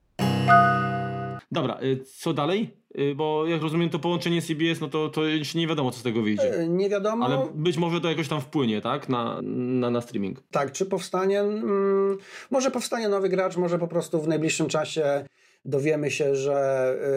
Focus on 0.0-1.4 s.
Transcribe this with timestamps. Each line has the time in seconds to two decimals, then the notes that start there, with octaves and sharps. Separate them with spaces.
0.19 C2 G2 G#4
0.48 F5 D#6 F#6